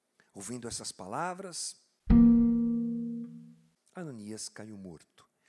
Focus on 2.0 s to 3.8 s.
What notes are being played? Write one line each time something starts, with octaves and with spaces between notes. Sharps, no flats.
E3 A#3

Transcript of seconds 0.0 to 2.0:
Ouvindo essas palavras,